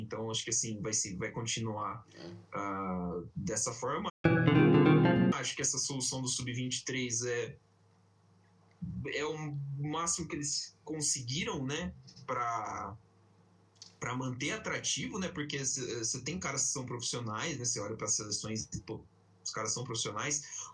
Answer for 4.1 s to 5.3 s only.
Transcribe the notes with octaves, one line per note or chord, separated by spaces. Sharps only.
B2 E3
D3
D#3 G3 C4 F4 G#4
D3
B2 D#3
F3
F#3 A#3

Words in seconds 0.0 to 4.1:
Então acho que assim vai, se, vai continuar uh, dessa forma.